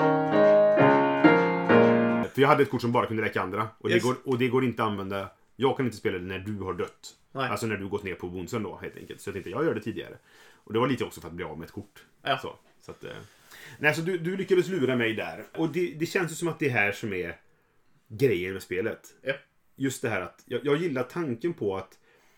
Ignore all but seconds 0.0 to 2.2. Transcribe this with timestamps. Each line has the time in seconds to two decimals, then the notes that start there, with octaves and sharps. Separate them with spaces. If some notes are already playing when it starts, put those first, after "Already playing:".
Already playing: D#3 C#4 A#4 C#5
0.32 G#3 D#4 C#5
0.77 C#2 C#3 G#3 C#4 F4
1.24 F3 C#4 A#4 C#5 F5
1.69 A#2 G#3 F4 A#4 C#5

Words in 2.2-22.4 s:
Eh, för jag hade ett kort som bara kunde räcka andra. Och, Yes. det, går, och det går inte att använda. Jag kan inte spela det när du har dött. Nej. Alltså när du gått ner på bonsen då helt enkelt. Så jag tänkte jag gör det tidigare. Och det var lite också för att bli av med ett kort. Ja. Så, så att, eh. Nej, så du, du lyckades lura mig där. Och det, det känns ju som att det är här som är grejen med spelet. Ja. Just det här att jag, jag gillar tanken på att